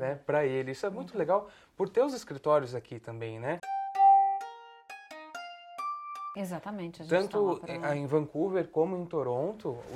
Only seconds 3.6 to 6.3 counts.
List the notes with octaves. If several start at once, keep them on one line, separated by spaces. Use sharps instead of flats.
G5
G4
A#4
G#5
D#4
F5
D6
D6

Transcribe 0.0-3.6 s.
né, para ele. Isso é muito legal por ter os escritórios aqui também, né?